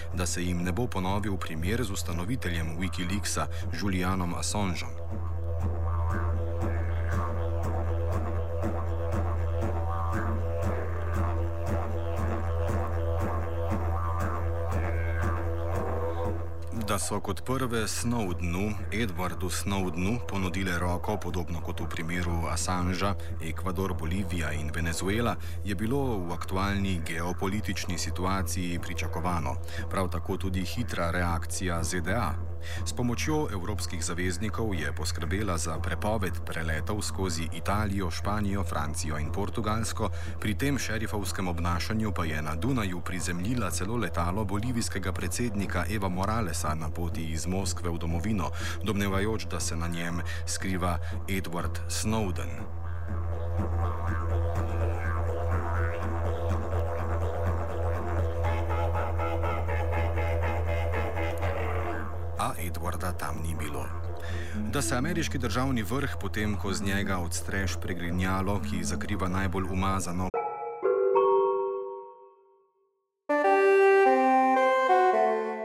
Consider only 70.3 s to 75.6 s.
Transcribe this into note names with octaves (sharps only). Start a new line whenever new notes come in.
A#4 F5 G#5
F#4 G4 A4 B4
G4 A#5 C#6
D4
G4
C4
C5
F#4
A3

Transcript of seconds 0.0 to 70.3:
da se jim ne bo ponovil primer z ustanoviteljem Wikileaksa Julianom Assangeom. Da so kot prve Snowdenu, Edwardu Snowdenu, ponudile roko, podobno kot v primeru Assangea, Ekvador, Bolivija in Venezuela, je bilo v aktualni geopolitični situaciji pričakovano. Prav tako tudi hitra reakcija ZDA. S pomočjo evropskih zaveznikov je poskrbela za prepoved preletov skozi Italijo, Španijo, Francijo in Portugalsko, pri tem šerifovskem obnašanju pa je na Dunaju prizemljila celo letalo bolivijskega predsednika Eva Moralesa na poti iz Moskve v domovino, domnevajoč, da se na njem skriva Edward Snowden. Edwarda tam ni bilo. Da se ameriški državni vrh, potem ko z njega odstreš pregrinjalo, ki zakriva najbolj umazano,